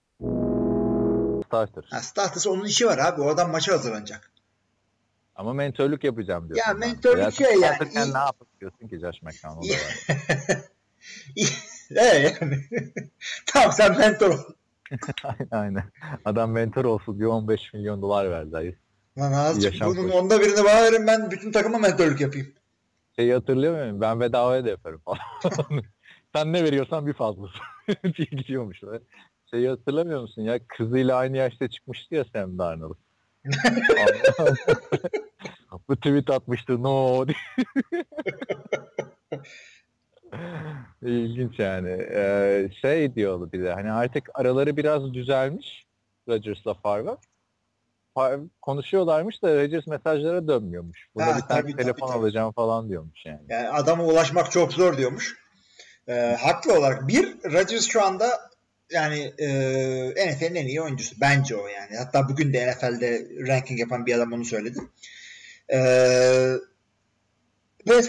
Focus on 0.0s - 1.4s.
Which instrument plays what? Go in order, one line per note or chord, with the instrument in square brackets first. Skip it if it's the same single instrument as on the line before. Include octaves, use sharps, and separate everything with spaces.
[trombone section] A#1 B2 G#3 E4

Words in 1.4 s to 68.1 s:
starter. Ha, starters onun işi var abi. O adam maça hazırlanacak. Ama mentörlük yapacağım diyor. Ya mentörlük şey yani. İyi- ne yapıyorsun ki Josh McCown? O da var. evet yani. tamam sen mentor ol. aynen aynen. Adam mentor olsun diyor 15 milyon dolar verdi. Lan azıcık Yaşam bunun koçu. onda birini bana verin ben bütün takıma mentörlük yapayım. Şeyi hatırlıyor muyum? Ben bedavaya da yaparım falan. Sen ne veriyorsan bir fazlası diye gidiyormuş. Şeyi hatırlamıyor musun ya? Kızıyla aynı yaşta çıkmıştı ya Sam Darnold. Bu tweet atmıştı no. İlginç yani. Ee, şey diyordu bir de hani artık araları biraz düzelmiş Rodgers'la Favre. Konuşuyorlarmış da Rodgers mesajlara dönmüyormuş. Buna Ha, bir tane tabii, tabii, telefon tabii. alacağım falan diyormuş yani. Yani adama ulaşmak çok zor diyormuş. Ee, haklı olarak. Bir, Rodgers şu anda yani e, NFL'in en iyi oyuncusu. Bence o yani. Hatta bugün de NFL'de ranking yapan bir adam onu söyledi. Ee, Brett